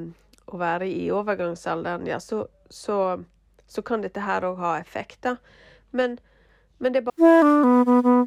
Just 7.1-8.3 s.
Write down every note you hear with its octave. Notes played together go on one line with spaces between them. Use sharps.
E4
D4
B3
B3
B3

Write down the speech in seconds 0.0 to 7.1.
å, være i overgangsalderen, ja, så, så, så kan dette her òg ha effekter. Men, men, det er